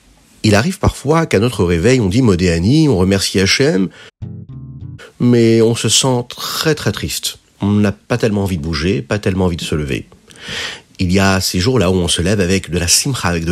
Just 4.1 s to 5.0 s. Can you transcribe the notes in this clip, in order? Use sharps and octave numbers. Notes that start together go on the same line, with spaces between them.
G2 B2 E3 G#3
D2 C3
F#2 B2 D3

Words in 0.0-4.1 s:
Il arrive parfois qu'à notre réveil, on dit Modéani, on remercie Hachem,